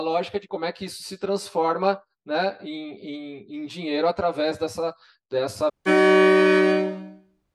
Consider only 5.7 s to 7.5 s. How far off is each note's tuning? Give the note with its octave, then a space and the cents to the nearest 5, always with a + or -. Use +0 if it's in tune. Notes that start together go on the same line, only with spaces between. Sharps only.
F#3 +40 D#4 -25